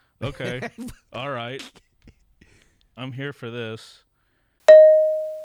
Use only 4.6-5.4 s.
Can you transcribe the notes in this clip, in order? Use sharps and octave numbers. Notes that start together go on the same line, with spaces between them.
D#5